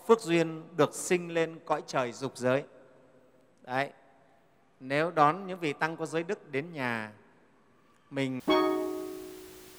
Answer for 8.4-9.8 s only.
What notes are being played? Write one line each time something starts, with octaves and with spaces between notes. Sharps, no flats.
C#4 D#4 F#4 G#4 C#6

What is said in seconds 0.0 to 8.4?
phước duyên được sinh lên cõi trời dục giới. Đấy. Nếu đón những vị tăng có giới đức đến nhà, mình